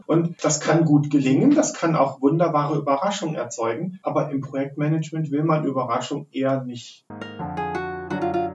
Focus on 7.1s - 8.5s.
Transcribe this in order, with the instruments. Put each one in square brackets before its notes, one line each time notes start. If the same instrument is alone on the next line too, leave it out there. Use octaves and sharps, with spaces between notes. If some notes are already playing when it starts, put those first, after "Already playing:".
Already playing: [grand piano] G#2 D#3 A#3 D#4
[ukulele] A#4
[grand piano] F2 D3 F3
[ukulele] G#4
F#4
[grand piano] F#2 D3 F#3 D4 [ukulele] F#4
[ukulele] F4
F4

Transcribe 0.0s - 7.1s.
Und das kann gut gelingen, das kann auch wunderbare Überraschungen erzeugen. Aber im Projektmanagement will man Überraschung eher nicht.